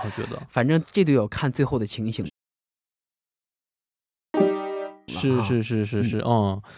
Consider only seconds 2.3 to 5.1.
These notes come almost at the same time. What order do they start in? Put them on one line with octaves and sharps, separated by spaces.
D#4 G4 G3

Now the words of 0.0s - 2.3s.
我觉得，反正这都有看最后的情形了。